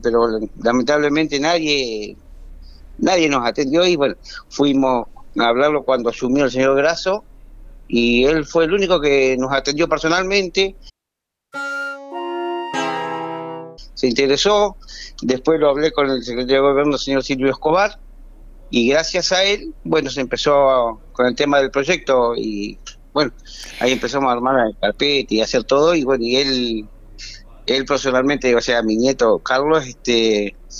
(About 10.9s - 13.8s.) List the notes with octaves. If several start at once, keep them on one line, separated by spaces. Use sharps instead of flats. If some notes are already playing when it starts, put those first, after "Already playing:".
C#4 F6
F4 A#5
C3 E3 C4 E4 G#4